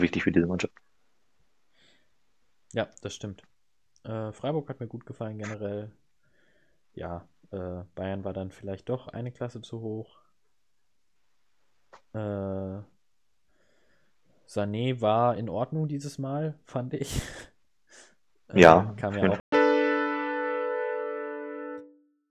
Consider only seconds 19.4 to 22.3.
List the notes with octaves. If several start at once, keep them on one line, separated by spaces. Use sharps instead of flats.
D4 A4 B4